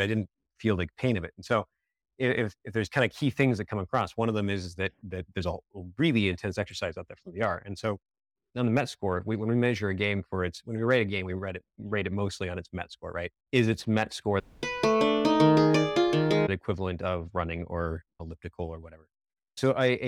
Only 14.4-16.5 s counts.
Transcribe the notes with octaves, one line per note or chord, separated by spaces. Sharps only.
B4
A3
D4
D#4
D#3
G#4
D5
F4
D#3
G#3